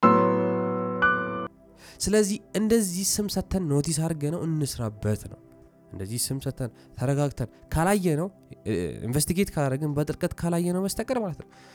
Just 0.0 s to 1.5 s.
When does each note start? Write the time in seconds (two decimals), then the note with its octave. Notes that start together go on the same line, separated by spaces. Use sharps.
0.03 A2 F#3 B3 C6 E6
1.02 D6 F#6